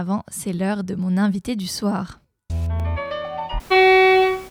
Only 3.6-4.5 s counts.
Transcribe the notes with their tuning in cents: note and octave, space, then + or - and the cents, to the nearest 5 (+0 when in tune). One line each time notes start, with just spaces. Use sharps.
F#4 +30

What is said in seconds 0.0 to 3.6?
avant, c'est l'heure de mon invité du soir.